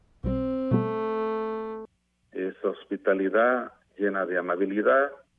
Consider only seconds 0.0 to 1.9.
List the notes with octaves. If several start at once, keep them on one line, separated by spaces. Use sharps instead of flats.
B1 B2 G3 C4
B2 G3 A3 B3